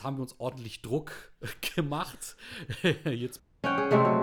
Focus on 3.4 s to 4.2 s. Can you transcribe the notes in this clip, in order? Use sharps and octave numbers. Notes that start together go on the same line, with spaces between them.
C#4 F#5 G5
G#4
C3 G#3 A3 C4
F#3